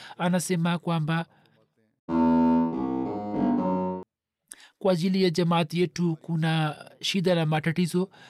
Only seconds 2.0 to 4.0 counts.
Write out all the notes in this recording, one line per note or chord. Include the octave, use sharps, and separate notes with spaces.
E2
C2
G#2
G1
F#2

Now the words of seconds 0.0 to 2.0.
anasema kwamba